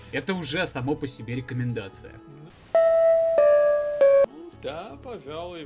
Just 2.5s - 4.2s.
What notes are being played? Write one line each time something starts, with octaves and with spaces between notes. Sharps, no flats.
E5
D5
C#5